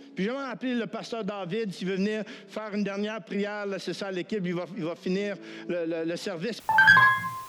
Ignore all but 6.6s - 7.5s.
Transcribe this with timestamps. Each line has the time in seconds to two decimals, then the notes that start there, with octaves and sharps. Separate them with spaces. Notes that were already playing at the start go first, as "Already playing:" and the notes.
6.69 A5
6.78 G6
6.88 G#6
6.97 C6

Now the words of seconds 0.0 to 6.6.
Puis, je vais appeler le pasteur David s'il veut venir faire une dernière prière. c'est ça, l'équipe, il va, il va finir le, service.